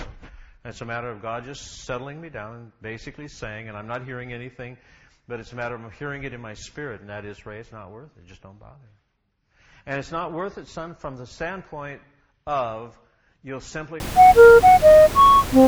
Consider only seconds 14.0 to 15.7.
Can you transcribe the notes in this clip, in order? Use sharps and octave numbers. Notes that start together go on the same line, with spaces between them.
F#5
A#4
F#5
D#5
C#6
C4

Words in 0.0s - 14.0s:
And it's a matter of God just settling me down and basically saying, and I'm not hearing anything, but it's a matter of hearing it in my spirit, and that is, Ray, it's not worth it. Just don't bother. And it's not worth it, son, from the standpoint of you'll simply